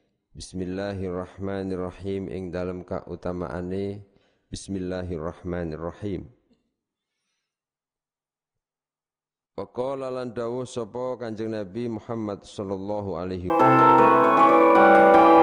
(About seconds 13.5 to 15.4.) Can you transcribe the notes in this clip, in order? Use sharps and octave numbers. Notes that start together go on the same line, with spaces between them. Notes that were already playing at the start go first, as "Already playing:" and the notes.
Already playing: E3 C5
C3 A4
A#4
A3 B4
C#5
E3 C#5
D5
G3 F#5
F5
E3 G5